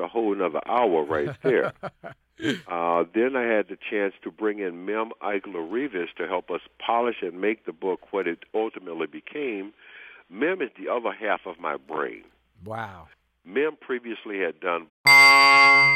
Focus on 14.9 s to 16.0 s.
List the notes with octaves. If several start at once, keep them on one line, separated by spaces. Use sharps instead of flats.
C#3 C7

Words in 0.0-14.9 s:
a whole another hour right there. uh, then I had the chance to bring in Mim Eichler Rivas to help us polish and make the book what it ultimately became. Mim is the other half of my brain. Wow. Mim previously had done